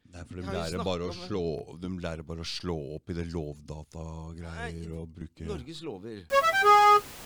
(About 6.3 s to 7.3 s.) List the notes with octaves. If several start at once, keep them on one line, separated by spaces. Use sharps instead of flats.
C#5
E5
G5
G#4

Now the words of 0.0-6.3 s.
Nei, for de lærer, bare å slå, de lærer bare å slå opp i det lovdatagreier og bruke Norges lover.